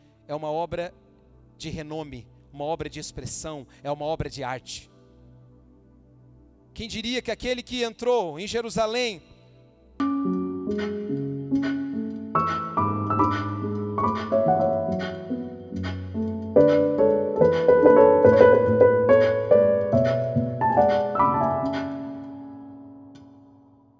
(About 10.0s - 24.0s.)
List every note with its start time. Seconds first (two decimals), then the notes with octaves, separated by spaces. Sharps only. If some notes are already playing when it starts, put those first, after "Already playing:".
Already playing: C#4 D6
10.25 F#3
10.67 G#3
11.09 C#3
11.51 C#4
11.93 A3
12.35 E3 C#6 E6
12.77 G#2 B5 D6
13.10 E6
13.19 D4 B5 D6
13.62 G#3
13.98 C#6
14.03 A3 B5 D6
14.32 C#5 E5
14.46 E3 F#5
14.60 C#5 E5
14.88 F#3
15.30 B3
15.72 F#2
16.14 A3
16.56 D3 B4 D5
16.98 G#3 A4 C#5
17.36 A4
17.40 E3 B4
17.68 B4
17.77 A4
17.83 D4 B4
17.96 A4 C#5
18.25 A2 B4
18.32 C#5
18.41 B4
18.53 B4
18.66 A2
18.81 B4
19.09 B3 A4 C#5
19.51 G#3 B4 D5
19.93 B2 C#5 E5
20.35 B2
20.61 A5
20.70 G#5
20.77 G#3 D5 F#5
21.15 E6
21.19 C#3 B5 D6
21.34 A5
21.41 E5 G#5
21.62 C#4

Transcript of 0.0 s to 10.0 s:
é uma obra de renome, uma obra de expressão, é uma obra de arte. Quem diria que aquele que entrou em Jerusalém,